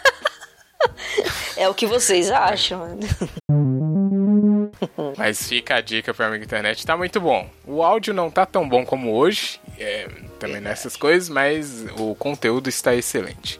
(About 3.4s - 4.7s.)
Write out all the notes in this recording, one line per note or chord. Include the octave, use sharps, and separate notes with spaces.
D3
C3
D#3
G3
G3
G#3
G#3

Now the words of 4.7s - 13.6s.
Mas fica a dica pra amigo internet, tá muito bom. O áudio não tá tão bom como hoje, é, também nessas coisas, mas o conteúdo está excelente.